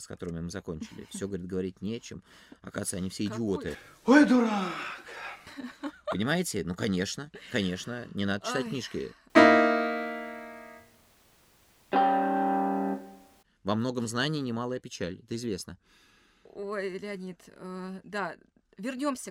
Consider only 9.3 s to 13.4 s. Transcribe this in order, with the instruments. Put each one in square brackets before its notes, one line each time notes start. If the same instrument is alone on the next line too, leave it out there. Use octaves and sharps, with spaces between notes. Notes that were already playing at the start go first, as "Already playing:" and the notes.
[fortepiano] A#3 D#4 E4
[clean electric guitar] G3 C#4 G5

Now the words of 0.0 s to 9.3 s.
с которыми мы закончили. Все, говорит, говорить нечем. Оказывается, они все идиоты. Ой, дурак! Понимаете? Ну, конечно, конечно, не надо читать книжки.